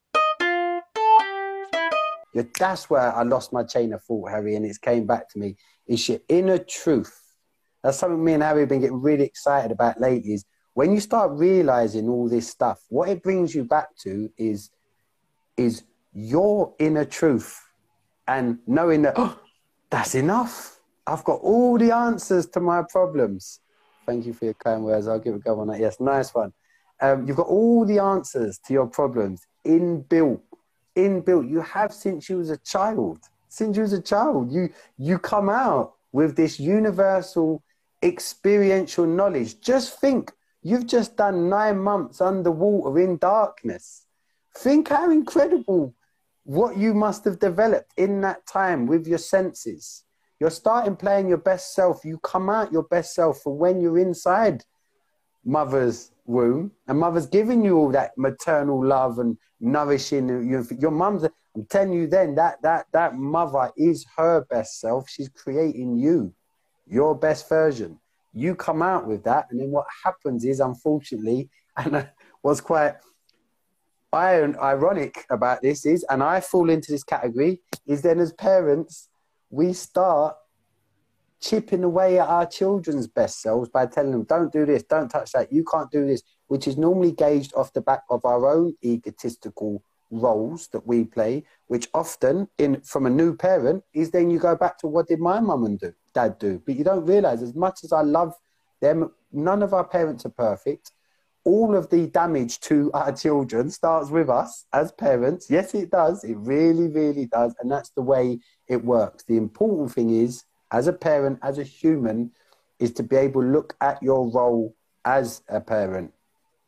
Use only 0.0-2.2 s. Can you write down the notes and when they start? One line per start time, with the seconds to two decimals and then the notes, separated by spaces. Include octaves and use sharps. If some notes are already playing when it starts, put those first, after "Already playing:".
0.15 D#5
0.40 F4
0.96 A4
1.19 G4
1.73 E4
1.91 D#5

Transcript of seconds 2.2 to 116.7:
that's where I lost my chain of thought, Harry, and it's came back to me. It's your inner truth. That's something me and Harry have been getting really excited about lately. Is when you start realizing all this stuff, what it brings you back to is is your inner truth and knowing that oh, that's enough. I've got all the answers to my problems. Thank you for your kind words. I'll give a go on that. Yes, nice one. Um, you've got all the answers to your problems inbuilt. Inbuilt. You have since you was a child. Since you was a child, you you come out with this universal experiential knowledge. Just think, you've just done nine months underwater in darkness. Think how incredible what you must have developed in that time with your senses. You're starting playing your best self. You come out your best self for when you're inside mother's womb and mother's giving you all that maternal love and nourishing you. Your mum's, I'm telling you then that, that, that mother is her best self. She's creating you, your best version. You come out with that. And then what happens is, unfortunately, and was quite ironic about this is, and I fall into this category, is then as parents, we start chipping away at our children's best selves by telling them, don't do this, don't touch that, you can't do this, which is normally gauged off the back of our own egotistical roles that we play, which often in from a new parent is then you go back to what did my mum and do, dad do. But you don't realize as much as I love them, none of our parents are perfect. All of the damage to our children starts with us as parents. Yes, it does. It really, really does. And that's the way it works. The important thing is, as a parent, as a human, is to be able to look at your role as a parent